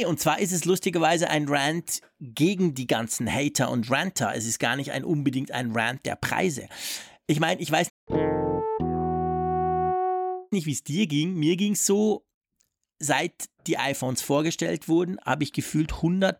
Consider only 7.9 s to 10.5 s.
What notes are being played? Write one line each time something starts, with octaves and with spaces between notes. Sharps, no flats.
F1 F2 D#3 A4
E2 F#4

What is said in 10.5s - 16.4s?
nicht, wie es dir ging. Mir ging es so, seit die iPhones vorgestellt wurden, habe ich gefühlt 100